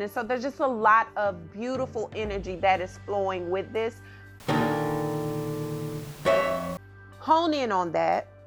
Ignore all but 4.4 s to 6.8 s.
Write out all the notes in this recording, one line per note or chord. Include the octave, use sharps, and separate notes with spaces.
A#2 D3 D#3
F2 C#5 E5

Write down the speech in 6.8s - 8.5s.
Hone in on that.